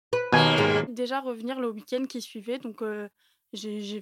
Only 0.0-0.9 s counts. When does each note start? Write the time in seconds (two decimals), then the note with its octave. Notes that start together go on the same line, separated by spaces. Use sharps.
0.13 B4
0.33 D#2 B2 A#3 G#5
0.58 G#2 D#3 G#3